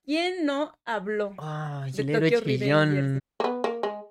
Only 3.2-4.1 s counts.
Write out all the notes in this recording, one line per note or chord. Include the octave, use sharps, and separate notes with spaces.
A#3
B3
A#3
G#3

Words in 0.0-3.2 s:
¿Quién no habló Ay, de el héroe Tokyo chillón. Revengers?